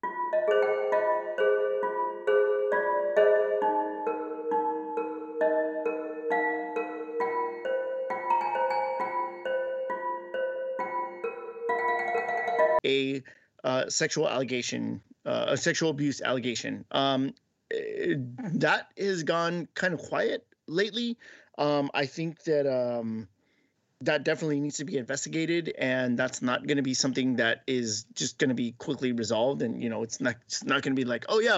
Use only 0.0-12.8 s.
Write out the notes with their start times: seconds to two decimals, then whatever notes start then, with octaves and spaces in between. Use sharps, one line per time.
0.03 F4
0.33 D#5
0.48 G#4 C5
0.62 G5
0.92 F4 D#5
1.38 G#4 C5
1.83 F4
2.27 G#4 C5
2.72 F4 D5
3.17 G#4 C5 D#5
3.62 D#4
4.07 A#4
4.52 D#4
4.97 A#4
5.41 D#4 D#5
5.86 A#4
6.31 D#4 F5
6.76 A#4
7.20 F4 G5
7.65 C5
8.10 F4 G5
8.30 A#5
8.41 G#5
8.55 C5
8.70 G#5
9.00 F4 G5
9.45 C5
9.90 F4
10.34 C5
10.79 F4 G5
11.24 A#4
11.69 F4 F5
11.79 G5
11.88 F5
11.99 G5
12.08 F5
12.15 A#4 G5
12.29 F5
12.37 G5
12.48 F5
12.59 F4 D#5